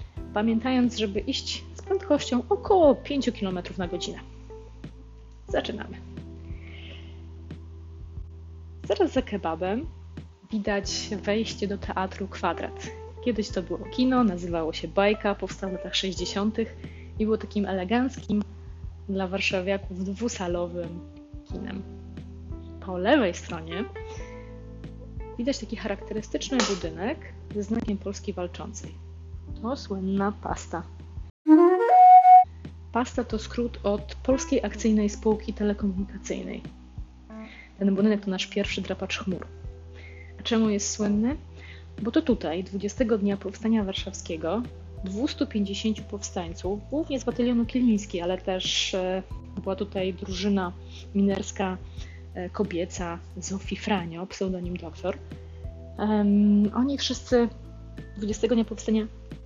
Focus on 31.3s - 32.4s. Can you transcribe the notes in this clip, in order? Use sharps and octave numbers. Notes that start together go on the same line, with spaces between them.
D#4
F4
F#4
A#4
F#5
F#5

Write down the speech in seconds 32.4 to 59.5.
Pasta to skrót od Polskiej Akcyjnej Spółki Telekomunikacyjnej. Ten budynek to nasz pierwszy drapacz chmur. A czemu jest słynny? Bo to tutaj, 20 dnia Powstania Warszawskiego, 250 powstańców, głównie z batylionu Kieliński, ale też e, była tutaj drużyna minerska e, kobieca Zofii Franio, pseudonim doktor. Um, oni wszyscy 20 dnia powstania,